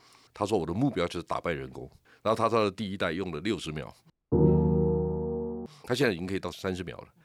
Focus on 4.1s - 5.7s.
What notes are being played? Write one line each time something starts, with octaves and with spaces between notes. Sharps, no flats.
D#2 D#3 F#3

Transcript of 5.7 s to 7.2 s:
他现在已经可以到三十秒了。